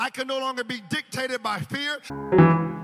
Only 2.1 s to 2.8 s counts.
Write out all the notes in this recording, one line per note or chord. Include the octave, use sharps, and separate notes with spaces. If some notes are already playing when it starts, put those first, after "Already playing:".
Already playing: C#2 C#3
F#3
E3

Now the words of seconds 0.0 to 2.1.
I can no longer be dictated by fear.